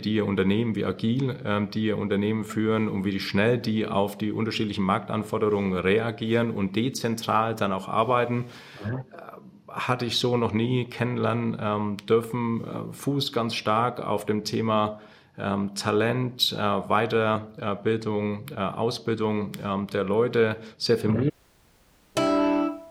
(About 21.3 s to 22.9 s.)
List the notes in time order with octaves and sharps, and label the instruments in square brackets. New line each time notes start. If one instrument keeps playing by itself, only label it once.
[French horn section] G3 D4 [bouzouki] E4